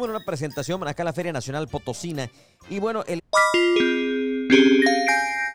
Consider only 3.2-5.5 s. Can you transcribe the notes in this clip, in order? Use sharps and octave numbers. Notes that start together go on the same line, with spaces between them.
D#5 B5 D6 F6 B6
F4
C4 G#4
C4 C#4 G4 G#4
F5 A#6
G#5 G6 A#6 C7 D7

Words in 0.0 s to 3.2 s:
en una presentación acá en la Feria Nacional Potosina y bueno, el